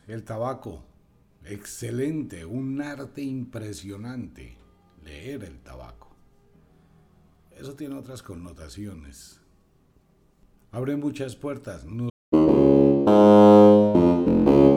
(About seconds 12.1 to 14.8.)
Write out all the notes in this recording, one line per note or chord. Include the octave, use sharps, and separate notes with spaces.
D#2
C#2
G#2
F2
F1
C#2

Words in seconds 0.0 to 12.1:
el tabaco, excelente, un arte impresionante, leer el tabaco. Eso tiene otras connotaciones abre muchas puertas, no